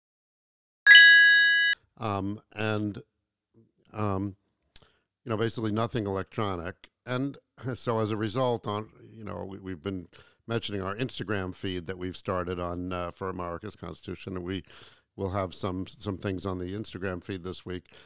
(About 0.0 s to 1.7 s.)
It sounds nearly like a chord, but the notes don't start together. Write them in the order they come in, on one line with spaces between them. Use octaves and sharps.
G#6 B6 F#7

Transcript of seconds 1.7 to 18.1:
um, and um, you know, basically nothing electronic. And so as a result, on you know, we, have been mentioning our Instagram feed that we've started on uh, for America's Constitution, and we will have some some things on the Instagram feed this week.